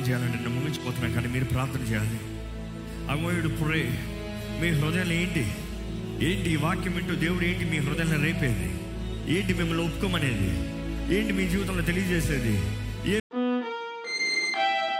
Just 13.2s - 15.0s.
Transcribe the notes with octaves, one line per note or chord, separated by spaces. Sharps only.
B3
A#4
C7
E5 G5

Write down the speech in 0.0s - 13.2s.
చేయాలండి. నేను ముగించిపోతున్నాను కానీ మీరు ప్రార్థన చేయాలి. అమోయుడు పురే మీ హృదయంలో ఏంటి? ఏంటి ఈ వాక్యం వింటూ దేవుడు ఏంటి మీ హృదయంలో రేపేది? ఏంటి మిమ్మల్ని ఒప్పుకోమనేది? ఏంటి మీ జీవితంలో తెలియజేసేది? ఏ